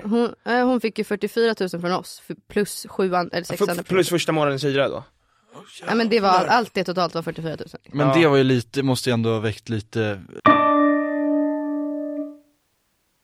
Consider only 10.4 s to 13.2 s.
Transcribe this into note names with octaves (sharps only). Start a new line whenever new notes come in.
D4 D#5 D6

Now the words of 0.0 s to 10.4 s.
Hon, eh, hon fick ju 44 000 från oss, för- plus sjuan eller sexan. F- plus första månadens hyra då? ja, men det var, all- allt det totalt var 44 000. Men Ja. det var ju lite, måste ju ändå ha väckt lite